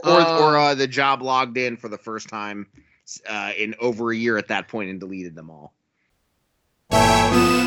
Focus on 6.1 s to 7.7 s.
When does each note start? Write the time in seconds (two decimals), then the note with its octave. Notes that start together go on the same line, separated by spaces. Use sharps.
6.91 G1 A#2 E3 A3 C#5 E5 G5
7.32 F3 B3 D#6 E7